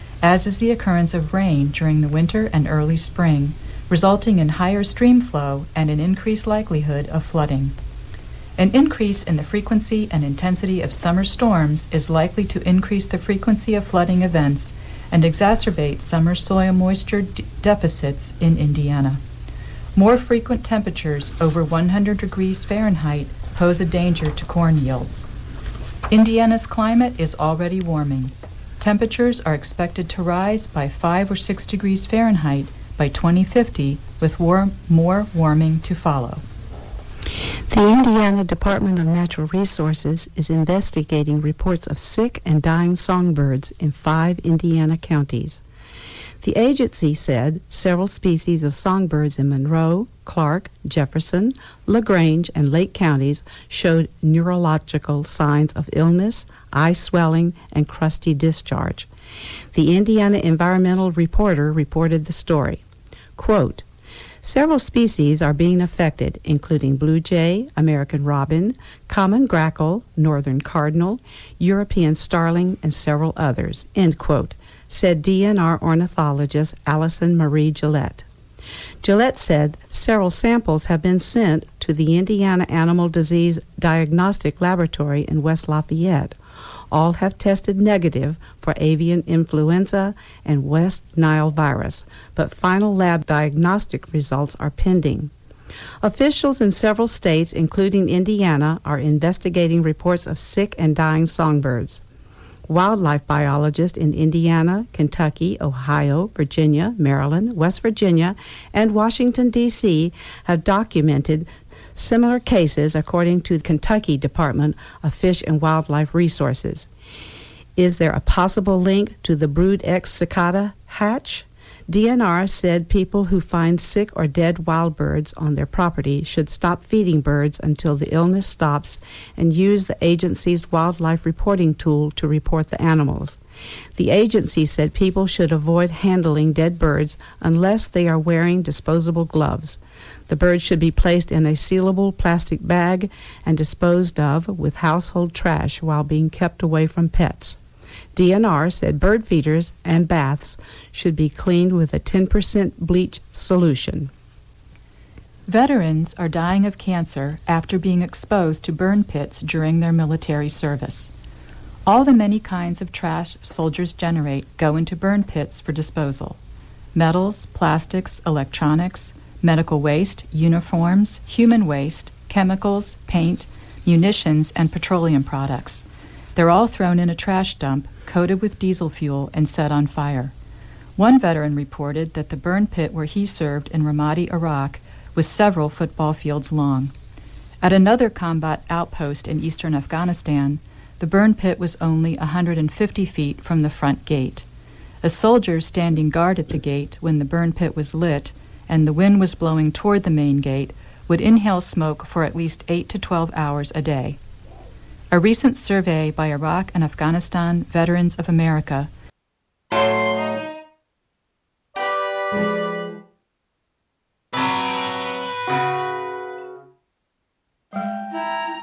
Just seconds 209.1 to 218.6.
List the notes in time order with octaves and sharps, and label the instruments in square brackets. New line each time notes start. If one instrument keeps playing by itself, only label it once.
[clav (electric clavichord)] A2 F#3 A3 [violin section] C6
[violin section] D#4
[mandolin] G4 [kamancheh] B4 B5 [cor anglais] D5
[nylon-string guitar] F3 G#3
[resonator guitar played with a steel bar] C3 F#3 [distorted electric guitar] B4 A5
[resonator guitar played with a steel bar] C#3 F#4
[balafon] G3 G#3 [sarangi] G5
[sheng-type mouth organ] E4 [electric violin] A#5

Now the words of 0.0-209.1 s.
as is the occurrence of rain during the winter and early spring, resulting in higher stream flow and an increased likelihood of flooding. An increase in the frequency and intensity of summer storms is likely to increase the frequency of flooding events and exacerbate summer soil moisture d- deficits in Indiana. More frequent temperatures over 100 degrees Fahrenheit pose a danger to corn yields. Indiana's climate is already warming. Temperatures are expected to rise by 5 or 6 degrees Fahrenheit by 2050, with war- more warming to follow. The Indiana Department of Natural Resources is investigating reports of sick and dying songbirds in five Indiana counties. The agency said several species of songbirds in Monroe, Clark, Jefferson, LaGrange, and Lake counties showed neurological signs of illness, eye swelling, and crusty discharge. The Indiana Environmental Reporter reported the story. Quote, Several species are being affected, including blue jay, American robin, common grackle, northern cardinal, European starling, and several others, end quote, said DNR ornithologist Allison Marie Gillet. Gillet said several samples have been sent to the Indiana Animal Disease Diagnostic Laboratory in West Lafayette. All have tested negative for avian influenza and West Nile virus, but final lab diagnostic results are pending. Officials in several states, including Indiana, are investigating reports of sick and dying songbirds. Wildlife biologists in Indiana, Kentucky, Ohio, Virginia, Maryland, West Virginia, and Washington, D.C. have documented similar cases according to the Kentucky Department of Fish and Wildlife Resources. Is there a possible link to the Brood X cicada hatch? DNR said people who find sick or dead wild birds on their property should stop feeding birds until the illness stops and use the agency's wildlife reporting tool to report the animals. The agency said people should avoid handling dead birds unless they are wearing disposable gloves. The birds should be placed in a sealable plastic bag and disposed of with household trash while being kept away from pets. DNR said bird feeders and baths should be cleaned with a 10% bleach solution. Veterans are dying of cancer after being exposed to burn pits during their military service. All the many kinds of trash soldiers generate go into burn pits for disposal metals, plastics, electronics, medical waste, uniforms, human waste, chemicals, paint, munitions, and petroleum products. They're all thrown in a trash dump, coated with diesel fuel, and set on fire. One veteran reported that the burn pit where he served in Ramadi, Iraq, was several football fields long. At another combat outpost in eastern Afghanistan, the burn pit was only 150 feet from the front gate. A soldier standing guard at the gate when the burn pit was lit and the wind was blowing toward the main gate would inhale smoke for at least 8 to 12 hours a day. A recent survey by Iraq and Afghanistan Veterans of America